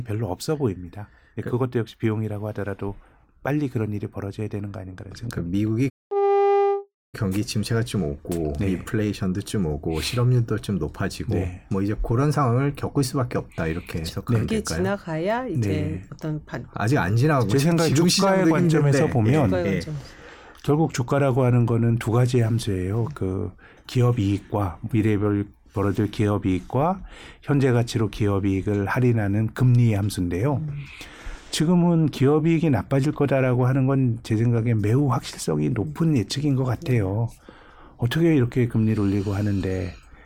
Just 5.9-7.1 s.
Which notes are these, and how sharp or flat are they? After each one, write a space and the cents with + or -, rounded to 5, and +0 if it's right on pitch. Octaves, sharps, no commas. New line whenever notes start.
G4 +35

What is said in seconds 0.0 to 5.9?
별로 없어 보입니다. 예, 그것도 역시 비용이라고 하더라도 빨리 그런 일이 벌어져야 되는 거 아닌가라는 생각. 그러니까 미국이